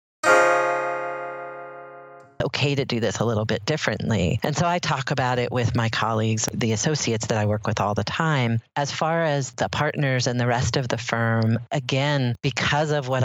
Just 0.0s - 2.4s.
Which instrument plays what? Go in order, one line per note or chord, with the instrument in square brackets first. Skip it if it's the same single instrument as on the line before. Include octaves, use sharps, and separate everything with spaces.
[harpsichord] C#3 F3 D#4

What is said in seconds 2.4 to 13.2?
okay to do this a little bit differently." And so I talk about it with my colleagues, the associates that I work with all the time. As far as the partners and the rest of the firm, again, because of what